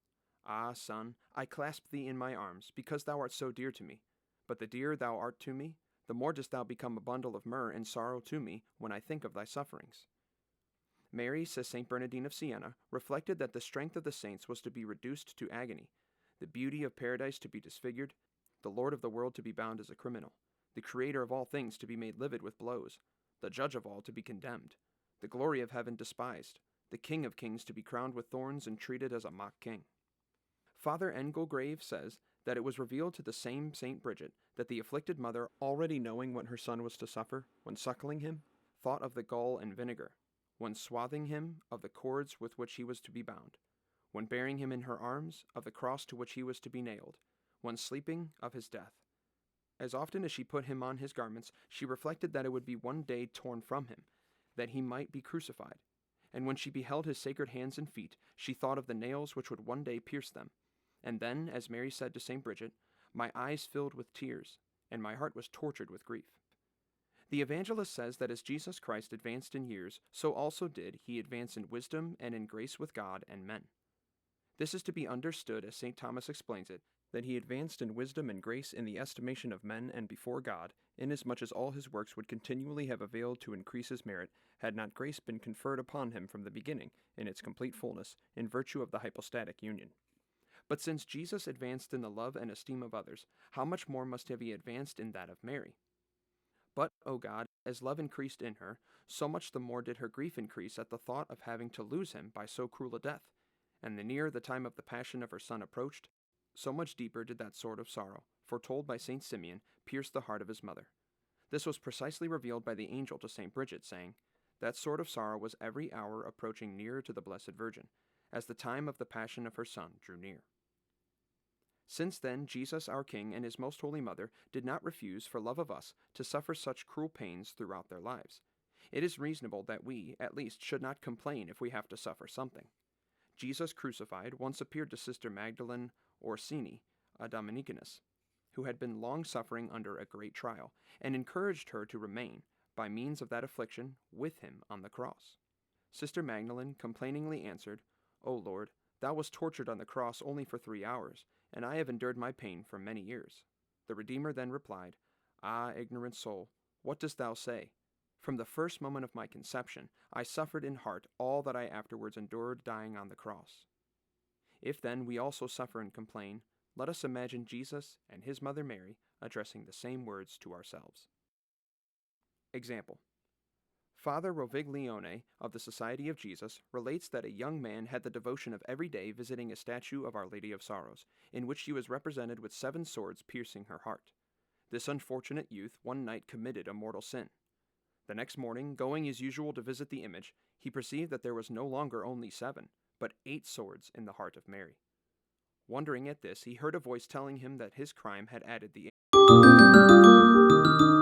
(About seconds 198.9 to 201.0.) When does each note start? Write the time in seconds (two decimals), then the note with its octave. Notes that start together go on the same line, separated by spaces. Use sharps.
199.13 G4 D6
199.28 A#2 D#6
199.43 C4 G6
199.59 G3 G6
199.74 G3 F6
199.89 F4 D#6
200.04 A#3 D6
200.19 A#3
200.34 G4
200.50 D#3 D#6
200.65 D#3 F6
200.79 D#4 D#6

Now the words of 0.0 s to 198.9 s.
Ah, son, I clasp thee in my arms, because thou art so dear to me. But the dearer thou art to me, the more dost thou become a bundle of myrrh and sorrow to me when I think of thy sufferings. Mary, says St. Bernardine of Siena, reflected that the strength of the saints was to be reduced to agony, the beauty of paradise to be disfigured, the Lord of the world to be bound as a criminal, the Creator of all things to be made livid with blows, the Judge of all to be condemned, the glory of heaven despised, the King of kings to be crowned with thorns and treated as a mock king. Father Engelgrave says that it was revealed to the same Saint Bridget that the afflicted mother, already knowing what her son was to suffer when suckling him, thought of the gall and vinegar, when swathing him of the cords with which he was to be bound, when bearing him in her arms of the cross to which he was to be nailed, when sleeping of his death. As often as she put him on his garments, she reflected that it would be one day torn from him, that he might be crucified. And when she beheld his sacred hands and feet, she thought of the nails which would one day pierce them. And then, as Mary said to St. Bridget, my eyes filled with tears, and my heart was tortured with grief. The evangelist says that as Jesus Christ advanced in years, so also did he advance in wisdom and in grace with God and men. This is to be understood, as St. Thomas explains it, that he advanced in wisdom and grace in the estimation of men and before God, inasmuch as all his works would continually have availed to increase his merit, had not grace been conferred upon him from the beginning, in its complete fullness, in virtue of the hypostatic union. But since Jesus advanced in the love and esteem of others, how much more must have he advanced in that of Mary? But, O God, as love increased in her, so much the more did her grief increase at the thought of having to lose him by so cruel a death. And the nearer the time of the passion of her Son approached, so much deeper did that sword of sorrow, foretold by Saint Simeon, pierce the heart of his mother. This was precisely revealed by the angel to Saint Bridget, saying, That sword of sorrow was every hour approaching nearer to the Blessed Virgin, as the time of the passion of her Son drew near. Since then, Jesus our King and his most holy Mother did not refuse, for love of us, to suffer such cruel pains throughout their lives. It is reasonable that we, at least, should not complain if we have to suffer something. Jesus crucified once appeared to Sister Magdalene Orsini, a Dominicaness, who had been long suffering under a great trial, and encouraged her to remain, by means of that affliction, with him on the cross. Sister Magdalene complainingly answered, O Lord, Thou wast tortured on the cross only for three hours, and I have endured my pain for many years. The Redeemer then replied, Ah, ignorant soul, what dost thou say? From the first moment of my conception, I suffered in heart all that I afterwards endured dying on the cross. If then we also suffer and complain, let us imagine Jesus and his mother Mary addressing the same words to ourselves. Example Father Roviglione of the Society of Jesus relates that a young man had the devotion of every day visiting a statue of Our Lady of Sorrows, in which she was represented with seven swords piercing her heart. This unfortunate youth one night committed a mortal sin. The next morning, going as usual to visit the image, he perceived that there was no longer only seven, but eight swords in the heart of Mary. Wondering at this, he heard a voice telling him that his crime had added the